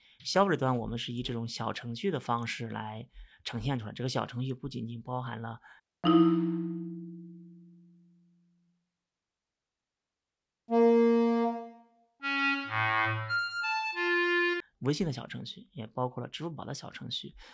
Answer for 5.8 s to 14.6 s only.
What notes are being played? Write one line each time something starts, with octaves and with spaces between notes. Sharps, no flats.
F3 D#4 E4
A#3
C#4
A2
F6
A5
F4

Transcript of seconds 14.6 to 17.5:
微信的小程序也包括了支付宝的小程序，